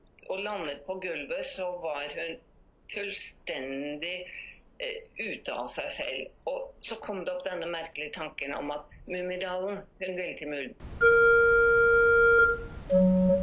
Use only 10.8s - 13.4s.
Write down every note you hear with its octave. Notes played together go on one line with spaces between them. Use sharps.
A#4
F#3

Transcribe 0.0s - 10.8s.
og landet på gulvet, så var hun fullstendig eh, ute av seg selv. Og så kom det opp denne merkelige tanken om at Mummidalen, hun ville til Mu-